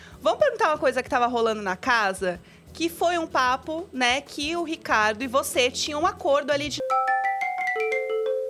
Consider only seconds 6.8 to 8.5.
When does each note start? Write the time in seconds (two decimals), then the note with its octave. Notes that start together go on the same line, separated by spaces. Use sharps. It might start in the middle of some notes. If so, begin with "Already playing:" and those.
Already playing: C5
6.90 G5 E6
7.08 G5 A6
7.24 G5 B6
7.41 F#5 C7
7.58 F#5 C7
7.67 B6
7.76 A4 D7
7.92 C5 C7
8.10 A4
8.26 C5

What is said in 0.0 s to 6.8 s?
vamos perguntar uma coisa que tava rolando na casa, que foi um papo, né, que o Ricardo e você tinham um acordo ali de